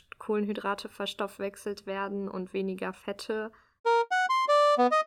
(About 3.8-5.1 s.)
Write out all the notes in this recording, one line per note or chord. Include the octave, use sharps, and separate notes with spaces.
A#4
F#5
C6
D5
B3
D#5